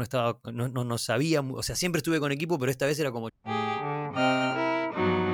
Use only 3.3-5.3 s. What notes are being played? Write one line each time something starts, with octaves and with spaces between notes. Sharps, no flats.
A2 G4 G#4
D3
C3 C4 D#5 G5 F6
E4 A#4
G2 F3 F#3 B3 D#4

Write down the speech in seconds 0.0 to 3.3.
no estaba, no, no, no sabía, o sea, siempre estuve con equipo, pero esta vez era como,